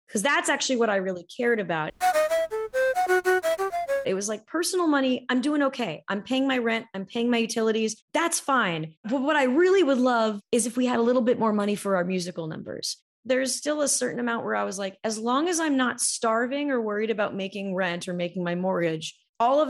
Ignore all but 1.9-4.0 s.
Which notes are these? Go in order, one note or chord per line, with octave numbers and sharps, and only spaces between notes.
F#5
D#5
E5
A4
C5
F#5
F#4
F#4
E5
G4
F5
C#5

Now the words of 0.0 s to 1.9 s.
Because that's actually what I really cared about.